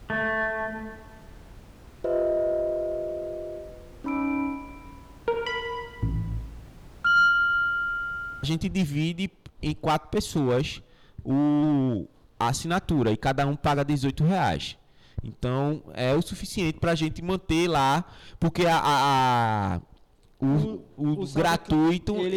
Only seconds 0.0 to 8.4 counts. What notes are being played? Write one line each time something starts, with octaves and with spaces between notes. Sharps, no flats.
A3
F4 G4 B4 C5 D#5 E5
C#4 D#4 B5 E6 D7
A#4
B5
A1
F6 F#7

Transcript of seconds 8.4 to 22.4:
gente divide em quatro pessoas o, a assinatura e cada um paga 18 reais. Então é o suficiente para a gente manter lá, porque a, a, a o, o, o gratuito ele,